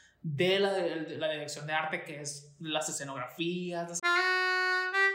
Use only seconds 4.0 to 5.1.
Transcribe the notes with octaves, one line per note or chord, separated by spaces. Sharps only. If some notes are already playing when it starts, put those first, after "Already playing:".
F4
F#4
G4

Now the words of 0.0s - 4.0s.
de la, de la dirección de arte, que es las escenografías, las